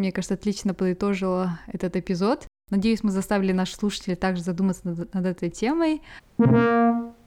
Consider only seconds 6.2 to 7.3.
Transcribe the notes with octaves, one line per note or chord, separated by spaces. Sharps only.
A#3
C3
A#3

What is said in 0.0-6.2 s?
Мне кажется, отлично подытожила этот эпизод. Надеюсь, мы заставили наших слушателей также задуматься над, над этой темой.